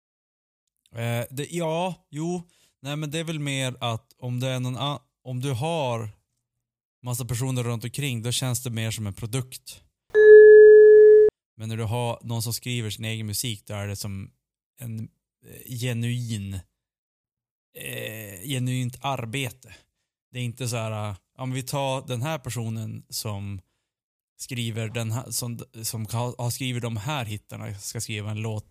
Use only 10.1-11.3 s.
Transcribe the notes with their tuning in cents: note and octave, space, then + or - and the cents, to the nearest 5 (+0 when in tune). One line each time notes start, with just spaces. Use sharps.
G#4 +45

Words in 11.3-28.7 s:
Men när du har någon som skriver sin egen musik då är det som en eh, genuin eh, genuint arbete. Det är inte så här, eh, om vi tar den här personen som skriver den här, som, som har har skrivit de här hittarna ska skriva en låt